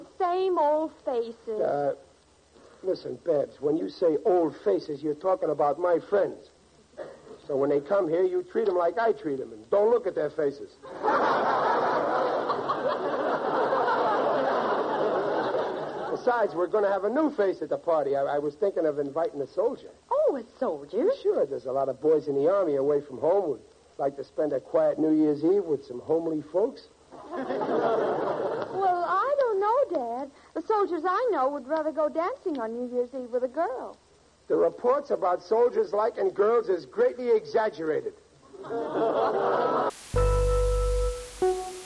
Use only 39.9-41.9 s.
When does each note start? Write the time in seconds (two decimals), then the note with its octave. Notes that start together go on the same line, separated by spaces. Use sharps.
40.14 G1 B4 E6
41.42 F#4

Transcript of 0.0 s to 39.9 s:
the same old faces. Uh, listen, Babs, when you say old faces, you're talking about my friends. So when they come here, you treat them like I treat them, and don't look at their faces. Besides, we're going to have a new face at the party. I, I was thinking of inviting a soldier. Oh, a soldier? Sure, there's a lot of boys in the army away from home who'd like to spend a quiet New Year's Eve with some homely folks. Well, I don't know, Dad. The soldiers I know would rather go dancing on New Year's Eve with a girl. The reports about soldiers liking girls is greatly exaggerated.